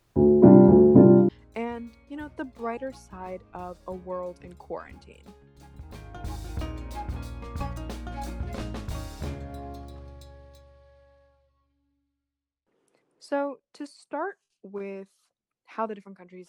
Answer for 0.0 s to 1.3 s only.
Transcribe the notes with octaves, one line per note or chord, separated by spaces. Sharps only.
D2
C3 G3 D4 F4
D2
C3 G3 D4 F4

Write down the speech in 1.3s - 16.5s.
and, you know, the brighter side of a world in quarantine. So, to start with how the different countries